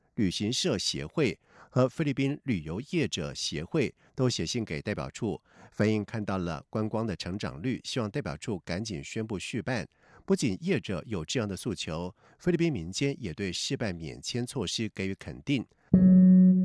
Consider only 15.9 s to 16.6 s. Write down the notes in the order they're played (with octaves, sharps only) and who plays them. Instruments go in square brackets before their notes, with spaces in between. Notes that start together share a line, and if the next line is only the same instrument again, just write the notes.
[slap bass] F#3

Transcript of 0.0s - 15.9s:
旅行社协会和菲律宾旅游业者协会都写信给代表处，反映看到了观光的成长率，希望代表处赶紧宣布续办。不仅业者有这样的诉求，菲律宾民间也对试办免签措施给予肯定。